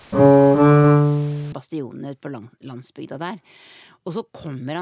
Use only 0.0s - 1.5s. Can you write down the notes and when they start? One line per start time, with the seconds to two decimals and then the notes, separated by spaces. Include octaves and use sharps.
0.14 C#3
0.57 D3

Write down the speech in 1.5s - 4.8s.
bastionene ute på landsbygda der. Og så kommer